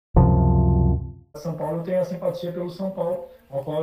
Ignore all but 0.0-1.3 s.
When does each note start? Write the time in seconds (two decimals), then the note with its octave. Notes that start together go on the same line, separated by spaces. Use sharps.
0.16 C#2 F#2 C3 F3